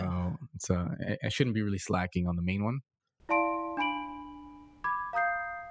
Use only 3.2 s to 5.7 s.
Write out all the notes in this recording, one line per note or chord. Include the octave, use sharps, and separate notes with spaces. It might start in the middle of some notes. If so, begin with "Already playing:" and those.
E4 D5 F5 A5 C6 D7
D4 G#5 B5 D7 F#7
B5 D6 G#6
F5 A#5 D#6 G6 C7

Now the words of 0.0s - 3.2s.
So it's uh, I- shouldn't be really slacking on the main one.